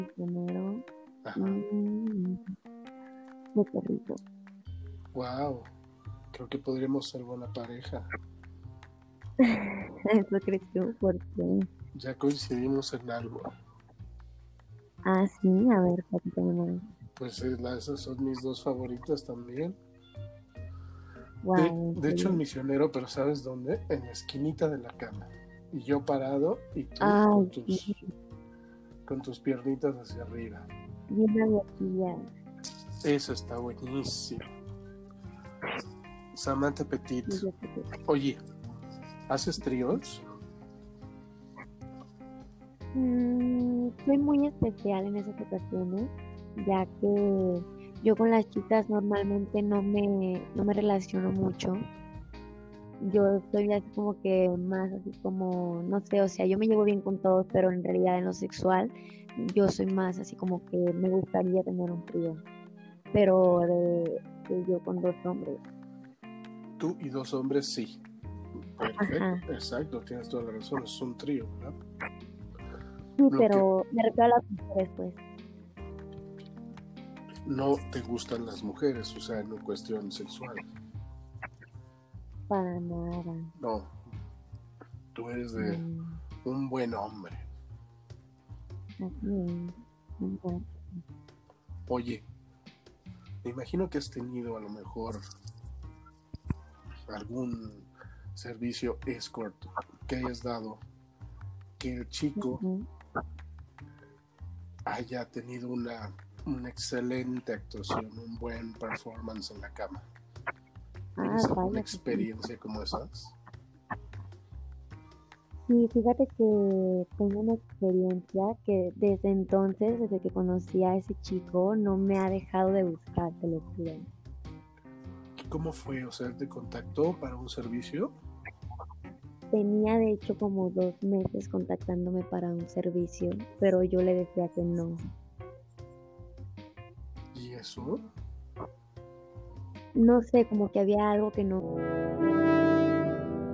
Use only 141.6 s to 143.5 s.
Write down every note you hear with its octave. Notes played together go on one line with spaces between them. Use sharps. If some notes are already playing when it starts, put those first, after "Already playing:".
Already playing: F#1 E2 C#3 E3 B3
E4
F#2 D3 G3 E4
F#1 E2 B2 G3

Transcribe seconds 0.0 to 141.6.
primero. Ajá. Mm, de perrito. Wow. Creo que podríamos ser buena pareja. Eso crees tú, porque Ya coincidimos en algo. Ah, sí, a ver, platícame más. Pues eh, esas son mis dos favoritas también. Wow, De, ¿en de hecho, el misionero, pero ¿sabes dónde? En la esquinita de la cama. Y yo parado y tú Ay, con, tus, sí. con tus piernitas hacia arriba. bien. Eso está buenísimo. Samantha Petit. Oye, ¿haces tríos? Mm, soy muy especial en esas ocasiones, ya que yo con las chicas normalmente no me, no me relaciono mucho. Yo soy así como que más así como, no sé, o sea, yo me llevo bien con todos, pero en realidad en lo sexual yo soy más así como que me gustaría tener un trío, pero de, de yo con dos hombres. Tú y dos hombres, sí. Perfecto, Ajá. exacto, tienes toda la razón, es un trío, ¿verdad? Sí, Lo pero me refiero a las mujeres, pues. No te gustan las mujeres, o sea, en cuestión sexual. Para nada. No, tú eres de Mm, un buen hombre. Oye, me imagino que has tenido a lo mejor algún servicio escort que hayas dado que el chico haya tenido una, una excelente actuación, un buen performance en la cama. Ah, ¿Tienes alguna experiencia como esas? Sí, fíjate que tengo una experiencia que desde entonces, desde que conocí a ese chico, no me ha dejado de buscar, te lo juro. ¿Cómo fue? O sea, ¿te contactó para un servicio? Tenía de hecho como dos meses contactándome para un servicio, pero yo le decía que no. ¿Y eso? No sé, como que había algo que no